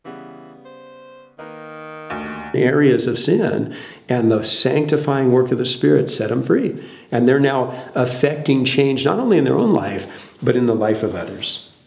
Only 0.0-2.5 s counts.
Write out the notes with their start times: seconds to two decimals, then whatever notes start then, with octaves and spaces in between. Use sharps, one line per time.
0.05 C#3 E3 G3 B3
0.65 C5
1.39 D#3 A#3 D#4 B4
2.10 D2
2.23 D#2